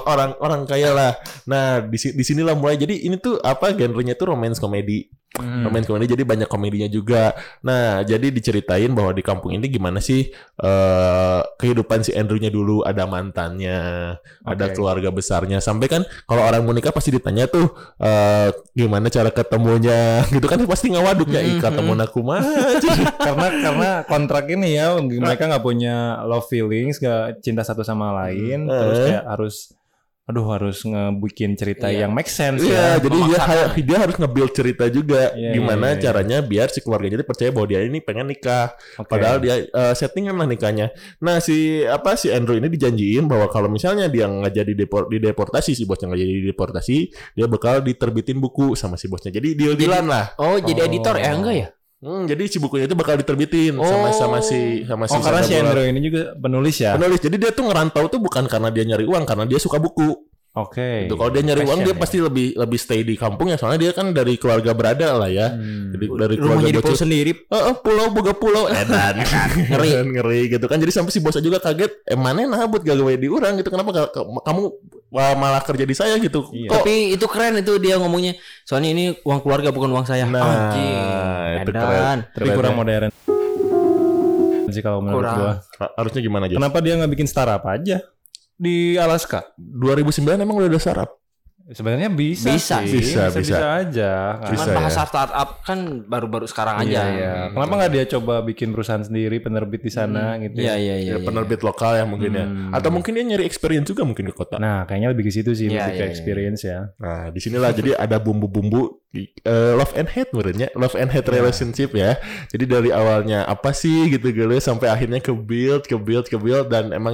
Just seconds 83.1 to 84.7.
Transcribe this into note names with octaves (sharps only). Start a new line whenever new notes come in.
F#4 G#4
G4
F#4
F4 G4
E4 F#4
E4
F4
F4
E4 F#4
E4 F#4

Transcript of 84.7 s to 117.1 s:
sih kalau menurut Kurang. gua Ha- harusnya gimana aja kenapa dia nggak bikin startup aja di Alaska 2009 emang udah ada sarap sebenarnya bisa Bisa. sih. Bisa, bisa, bisa. aja Cuman Bisa ya. bahasa startup kan baru-baru sekarang Iya, aja. iya. Kenapa nggak dia coba bikin perusahaan sendiri penerbit di sana gitu? Iya ya? iya iya. ya, penerbit lokal ya mungkin ya Hmm. atau mungkin dia nyari experience juga mungkin ke kota Nah, kayaknya lebih ke situ sih, Iya, lebih ke iya, iya. experience ya. Nah, di sinilah jadi ada bumbu-bumbu eh, love and hate menurutnya, love and hate relationship ya. Jadi dari awalnya apa sih gitu gitu sampai akhirnya ke build, ke build, ke build dan emang